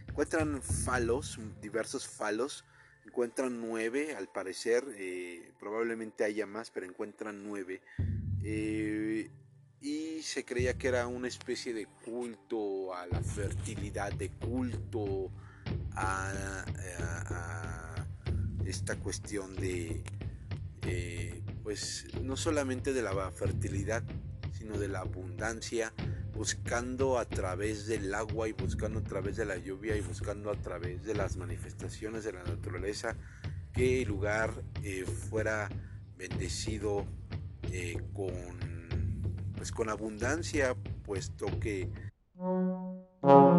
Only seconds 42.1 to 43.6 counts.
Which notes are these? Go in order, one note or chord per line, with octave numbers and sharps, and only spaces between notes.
F#3
C#3 F3
F#3
F3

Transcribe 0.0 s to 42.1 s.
Encuentran falos, diversos falos. Encuentran nueve, al parecer. Eh, probablemente haya más, pero encuentran nueve. Eh, y se creía que era una especie de culto a la fertilidad, de culto a, esta cuestión de, eh, pues, no solamente de la fertilidad, sino de la abundancia buscando a través del agua y buscando a través de la lluvia y buscando a través de las manifestaciones de la naturaleza que el lugar eh, fuera bendecido eh, con pues con abundancia puesto que